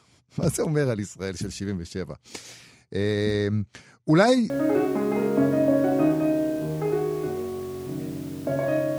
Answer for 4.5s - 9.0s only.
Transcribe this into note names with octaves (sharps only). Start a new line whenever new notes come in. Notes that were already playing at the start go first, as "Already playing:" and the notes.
Already playing: C#2 C#3 C#4 C#5
D#4
G#4
C#2 C#3 F#4
G#3 G#4
G#4
A#3 A#4
F#1 F#2 C#3 C#4 C#5
D#4 D#5
C#4 C#5
F#4 F#5
D#2 D#3 D#4 D#5
D#4 D#5
D#2 D#3
G#4
F#4
F#1 F#2 C#3 F#4
F#1 F#2 D#3
C#2 C#3 C#4 C#5
C#5
D#4 D#5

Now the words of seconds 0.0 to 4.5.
מה זה אומר על ישראל של 77? אולי